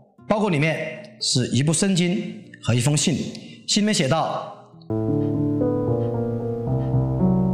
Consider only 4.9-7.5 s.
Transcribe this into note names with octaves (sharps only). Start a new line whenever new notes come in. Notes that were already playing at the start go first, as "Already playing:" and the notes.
Already playing: A2
D3
D3
B3
A#2
A#3
A#3
C2
C2
F#3